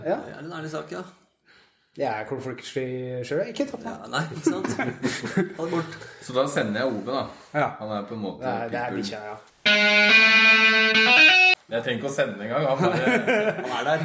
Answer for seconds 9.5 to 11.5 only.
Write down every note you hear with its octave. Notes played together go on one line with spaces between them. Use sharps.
G#3
A3
A3
B3
D#4
F#4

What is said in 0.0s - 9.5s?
Ja, Det er en ærlig sak, ja. Jeg er konfliktsky sjøl. Ikke tatt ja. Nei, ikke sant? Ha det bort. Så da sender jeg Ove, da. Ja. Han er på en måte Det er, er bikkja, ja.